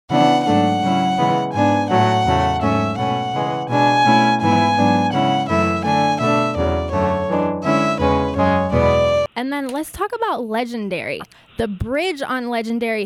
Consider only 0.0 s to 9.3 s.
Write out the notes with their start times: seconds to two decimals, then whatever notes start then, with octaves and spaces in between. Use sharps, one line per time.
0.10 C#3 E3 B3 D4 F#5
0.46 G#2 F#3 A3 D4 F#5
0.82 C#3 F#3 C#4 E4
1.18 C#3 E3 G#3 B3
1.53 G#2 G#3 B3 D4 G#5
1.90 A2 F#3 A3 F#5
2.25 E2 C#3 F#3 A3
2.61 G#2 F#3 A3 C#4 E5
2.98 B2 A3 C#4 F#5
3.33 C#3 E3 G#3
3.69 B2 G#3 D4 G#5
4.05 B2 A3 C#4 E4
4.41 G#2 E3 B3 E4 G#5
4.77 G#2 F#3 B3 D4
5.13 C#3 G#3 C#4 E4 F#5
5.49 F#2 E3 A3 E4 E5
5.84 D3 A3 D4 G#5
6.21 B2 A3 D4 E5
6.56 E2 C#3 F#3 D5
6.92 F#2 D3 A3 C#5
7.28 F#2 E3 G#3 D4
7.64 D3 G#3 C#4 E4 E5
8.00 E2 C#3 G#3 C#4 B4
8.36 F#2 C#3 G#3 C#5
8.72 E2 B2 G#3 B3 D5